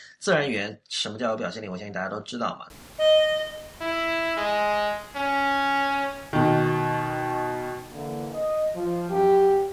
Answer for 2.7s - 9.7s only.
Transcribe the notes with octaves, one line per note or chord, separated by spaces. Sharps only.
D#5
E4
G#3
C#4
B2 D#3
D3 E3 A#3
D#5
F3
F#2 G4